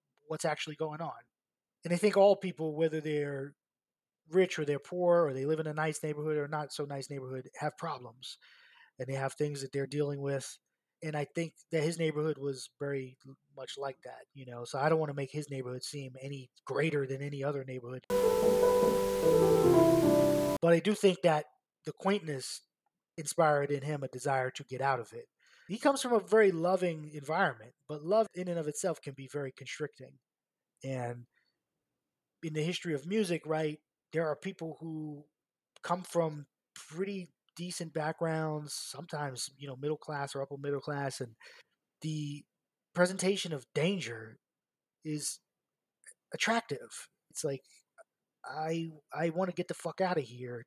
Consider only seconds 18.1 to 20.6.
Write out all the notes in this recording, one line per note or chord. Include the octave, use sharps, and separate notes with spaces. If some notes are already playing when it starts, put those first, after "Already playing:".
Already playing: G3 B4
A4
G3 B4
B4
G3 B4
E3 B4
A4
G4
A4
C3 F4
E4
F4
G3 D4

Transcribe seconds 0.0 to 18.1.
what's actually going on. And I think all people, whether they're rich or they're poor or they live in a nice neighborhood or not so nice neighborhood, have problems and they have things that they're dealing with. And I think that his neighborhood was very much like that, you know. So I don't want to make his neighborhood seem any greater than any other neighborhood.